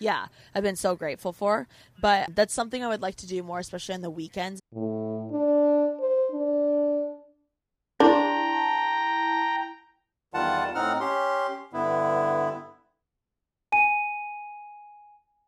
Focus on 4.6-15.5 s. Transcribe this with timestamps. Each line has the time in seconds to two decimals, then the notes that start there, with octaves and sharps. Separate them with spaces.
4.74 A2
5.31 D4
6.00 C5
6.32 D4
8.00 D4 E4 G5 A5 A#5
10.34 E2 D#3 G3 F4 F#5 A5
10.75 A2 C4 D#4 F#5 F6
11.00 C#4 G4 C6
11.73 G2 D3 B3 E4
13.72 G#5 D#7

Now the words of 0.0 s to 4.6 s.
Yeah, I've been so grateful for. But that's something I would like to do more, especially on the weekends.